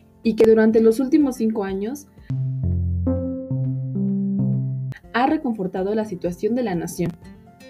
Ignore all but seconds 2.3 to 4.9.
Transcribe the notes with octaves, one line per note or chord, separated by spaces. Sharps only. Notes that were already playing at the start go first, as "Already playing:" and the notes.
Already playing: C3
F2
C4
C3
G3
C3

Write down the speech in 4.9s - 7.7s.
ha reconfortado la situación de la nación.